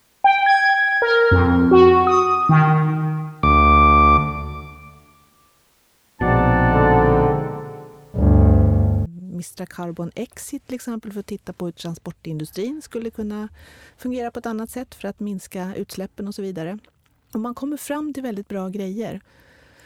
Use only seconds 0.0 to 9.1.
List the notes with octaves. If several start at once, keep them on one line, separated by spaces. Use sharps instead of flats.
G5
G#6
A#4
F2
F#4
D#6
D#3
D2 D6
A#1 B2 G#3 C4 D#4 D5 F#5 A5
D3
G1 D2